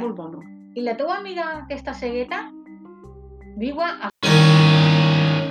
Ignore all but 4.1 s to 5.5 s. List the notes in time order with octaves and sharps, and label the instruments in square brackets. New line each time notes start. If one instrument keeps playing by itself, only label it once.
[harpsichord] C2 D#3 D5 [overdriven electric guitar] C#4 D#4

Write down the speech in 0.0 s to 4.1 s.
està. molt bona. I la teva amiga que està cegueta viu a